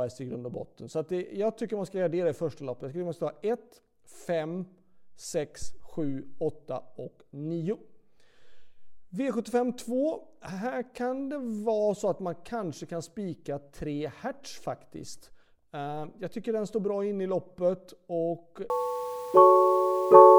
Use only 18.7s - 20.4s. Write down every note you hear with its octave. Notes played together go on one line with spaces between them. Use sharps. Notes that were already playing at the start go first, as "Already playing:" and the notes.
Already playing: B4 A5 C#6
F#4 A4 C#5 A5 C#6
F#4 A4 C#5 A5 C#6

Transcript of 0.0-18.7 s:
häst i grund och botten. Så att det, jag tycker man ska gardera i första loppet. Jag tycker man ska ha 1, 5, 6, 7, 8 och 9. V75 2. Här kan det vara så att man kanske kan spika 3 hertz faktiskt. Eh, jag tycker den står bra in i loppet och